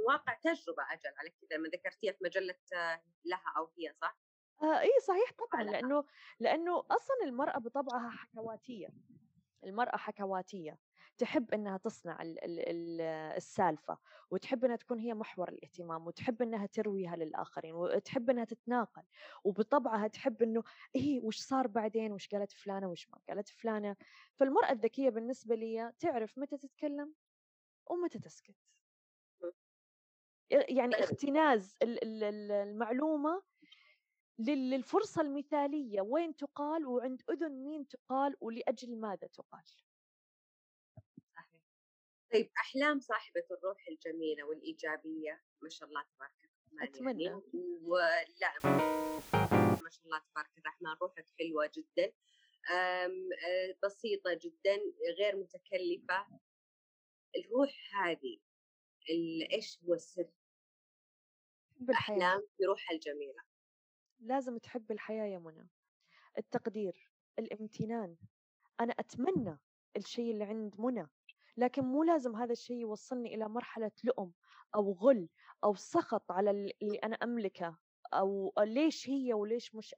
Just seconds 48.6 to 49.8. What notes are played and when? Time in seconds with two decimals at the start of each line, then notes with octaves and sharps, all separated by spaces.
48.64 C#3 F#3 D4 E4
48.78 D#4 A#4 B4
49.33 G#1 F#3 G#4 A#4 G5
49.51 G#2 B2 F3 D4 G4